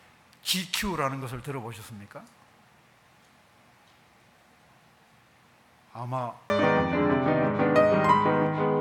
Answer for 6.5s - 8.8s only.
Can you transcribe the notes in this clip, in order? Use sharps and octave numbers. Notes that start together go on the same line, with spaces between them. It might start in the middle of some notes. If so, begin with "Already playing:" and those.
Already playing: G#2 D5
D#3 B3 D#4
F2
D3 G#3 D4
C3
D#3 B3 D#4
G#2
D#3 B3 D4
G#2 D#5
D#3 G3
C6
G#2 B5
D#3 B3 D#4
D#3
G#3 B3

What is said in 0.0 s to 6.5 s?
GQ라는 것을 들어보셨습니까? 아마